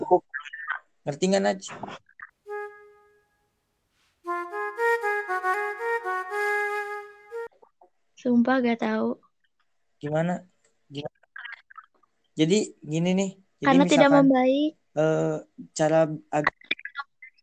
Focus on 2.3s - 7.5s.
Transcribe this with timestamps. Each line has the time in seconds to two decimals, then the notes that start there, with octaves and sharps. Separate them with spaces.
2.47 G#4
4.25 F4
4.51 G#4
4.77 A#4
5.02 G#4
5.28 F#4
5.42 F#4
5.54 G#4
5.79 A#4
6.04 F#4
6.29 G#4
7.32 A#4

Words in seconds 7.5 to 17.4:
Sumpah gak tahu. Gimana? Gimana? Jadi gini nih. Jadi Karena tidak misalkan, membaik. eh, cara ag-